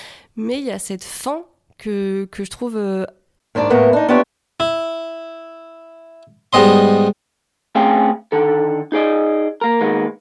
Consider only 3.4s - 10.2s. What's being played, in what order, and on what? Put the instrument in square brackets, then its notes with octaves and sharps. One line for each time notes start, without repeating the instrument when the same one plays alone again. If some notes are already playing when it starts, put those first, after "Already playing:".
[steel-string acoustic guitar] D#2 G#2 D4 D5
E2 A2 E3 A#3 B3
D4 D#4
B3 D4 E4 F4 G4 C#5
[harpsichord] E4
G#2 G3 B3 D#5 C6
[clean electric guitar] A3 C4 C#4 G#4 F5 G5
D3 D#3 A4
D#4 G#4 D5 D#5
A#3 A#4
D#3 G#3 A#3 B3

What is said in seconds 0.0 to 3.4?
Mais il y a cette fin que, que je trouve euh,